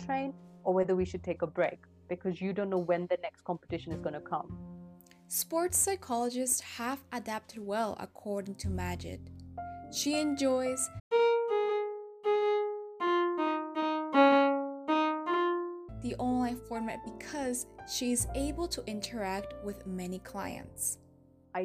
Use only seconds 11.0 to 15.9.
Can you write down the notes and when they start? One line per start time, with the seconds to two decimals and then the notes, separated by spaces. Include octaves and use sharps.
11.12 A#4
11.49 G#4
12.24 G#4
13.01 F4
13.38 D#4
13.76 D#4
14.14 C#4
14.89 D#4
15.27 F4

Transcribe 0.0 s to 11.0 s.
train or whether we should take a break because you don't know when the next competition is going to come. Sports psychologists have adapted well, according to Majid. She enjoys